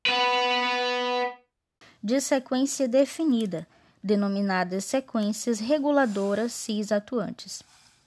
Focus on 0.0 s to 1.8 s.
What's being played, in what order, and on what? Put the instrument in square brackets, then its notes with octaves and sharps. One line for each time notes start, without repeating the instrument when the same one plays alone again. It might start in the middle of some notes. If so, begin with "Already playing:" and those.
[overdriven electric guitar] B3 B4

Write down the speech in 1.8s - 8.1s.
de sequência definida, denominadas sequências reguladoras cis-atuantes.